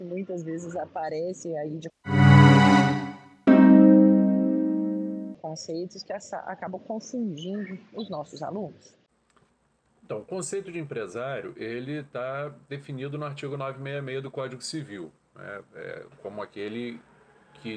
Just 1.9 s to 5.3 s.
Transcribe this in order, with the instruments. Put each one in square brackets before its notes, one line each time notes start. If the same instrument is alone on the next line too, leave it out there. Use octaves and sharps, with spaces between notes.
[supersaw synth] G2 C#3 F#5 B5
[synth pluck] G3 A3 C4 D#4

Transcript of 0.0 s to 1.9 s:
muitas vezes aparecem aí de